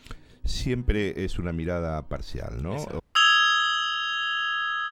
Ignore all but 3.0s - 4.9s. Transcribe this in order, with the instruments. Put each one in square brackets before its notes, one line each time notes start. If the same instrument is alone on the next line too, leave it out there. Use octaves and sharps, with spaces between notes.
[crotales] D#6 E6 G#6 F7 G7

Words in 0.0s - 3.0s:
Siempre es una mirada parcial, ¿no? Exacto.